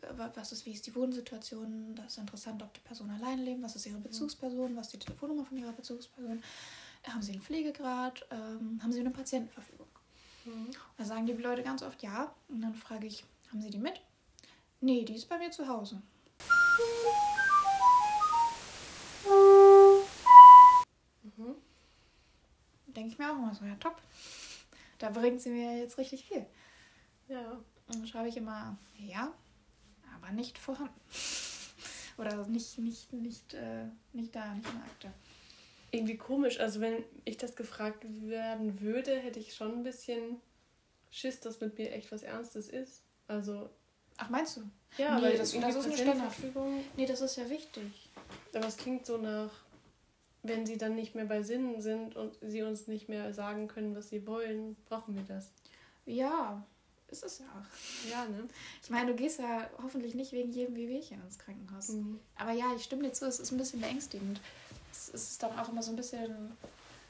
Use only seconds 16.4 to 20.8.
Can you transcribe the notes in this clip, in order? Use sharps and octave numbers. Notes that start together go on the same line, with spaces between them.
F6
A#4
G#5
G6
D6
G5
B5
G#5
D#6
A#5
G4
B5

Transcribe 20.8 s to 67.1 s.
Mhm. Denke ich mir auch immer so, ja top. Da bringt sie mir jetzt richtig viel. Ja. Und dann schreibe ich immer, ja, aber nicht vorhanden. Oder nicht, nicht, nicht, äh, nicht da, nicht in der Akte. Irgendwie komisch. Also wenn ich das gefragt werden würde, hätte ich schon ein bisschen Schiss, dass mit mir echt was Ernstes ist. Also Ach, meinst du? Ja, nee, weil das, das ist eine Standardverfügung. Nee, das ist ja wichtig. Aber es klingt so nach, wenn sie dann nicht mehr bei Sinnen sind und sie uns nicht mehr sagen können, was sie wollen, brauchen wir das. Ja, ist es ja auch. Ja, ne? Ich meine, du gehst ja hoffentlich nicht wegen jedem Wehwehchen ins Krankenhaus. Mhm. Aber ja, ich stimme dir zu, es ist ein bisschen beängstigend. Es ist dann auch immer so ein bisschen.